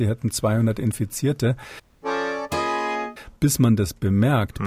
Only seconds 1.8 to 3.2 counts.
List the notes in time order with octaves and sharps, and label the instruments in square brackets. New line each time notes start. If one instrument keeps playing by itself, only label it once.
[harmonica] F3 [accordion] C#4 A4 D5
[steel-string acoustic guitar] A#3 C#4 F4 [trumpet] G#4 [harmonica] D#5 [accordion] B5 C6 D#6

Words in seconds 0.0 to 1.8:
Sie hätten 200 Infizierte.